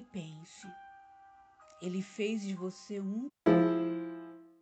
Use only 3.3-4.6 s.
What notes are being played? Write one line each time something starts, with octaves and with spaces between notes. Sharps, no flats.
F3 G#3 E4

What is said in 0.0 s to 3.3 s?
e pense. Ele fez de você um